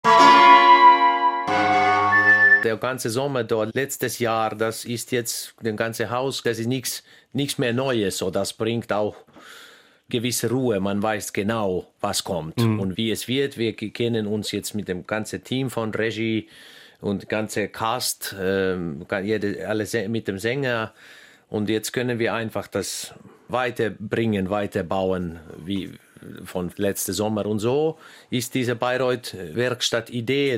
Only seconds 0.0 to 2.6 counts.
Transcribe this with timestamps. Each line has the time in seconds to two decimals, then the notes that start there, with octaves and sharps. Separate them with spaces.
0.04 A3 B5
0.17 A#3 C#4 F4
1.47 G2 F#5
2.12 A6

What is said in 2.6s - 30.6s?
der ganze Sommer dort, letztes Jahr, das ist jetzt das ganze Haus, das ist nichts nichts mehr Neues. So, das bringt auch gewisse Ruhe. Man weiß genau, was kommt mhm. und wie es wird. Wir kennen uns jetzt mit dem ganzen Team von Regie und ganze Cast, äh, jede, alle mit dem Sänger. Und jetzt können wir einfach das weiterbringen, weiterbauen, wie, von letzten Sommer. Und so ist diese Bayreuth-Werkstatt-Idee,